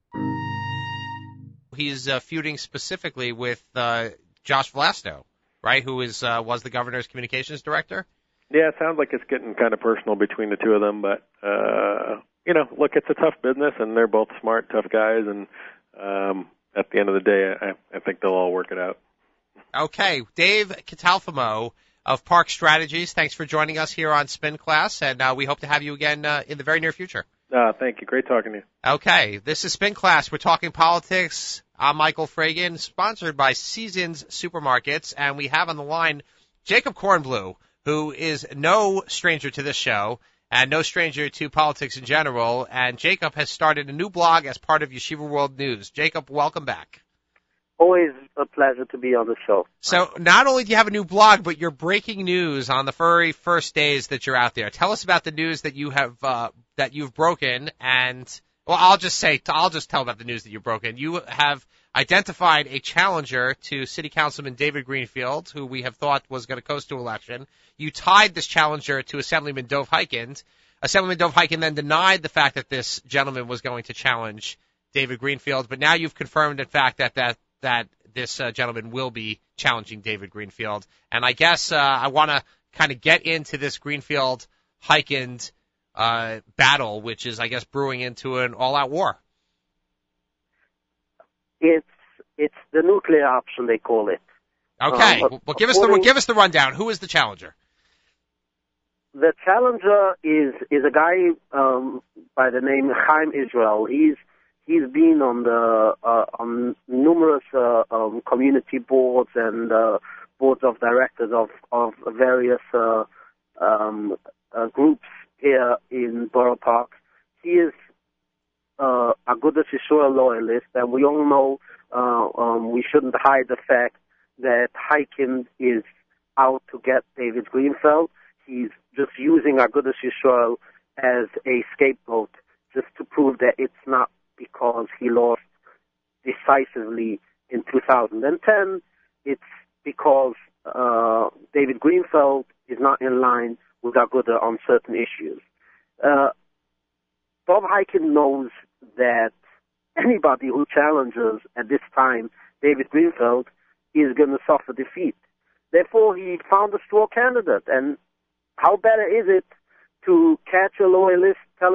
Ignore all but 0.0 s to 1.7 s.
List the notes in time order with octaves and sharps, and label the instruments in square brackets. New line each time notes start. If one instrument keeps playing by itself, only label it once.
[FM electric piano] G#2 C3 D#3 [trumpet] A#5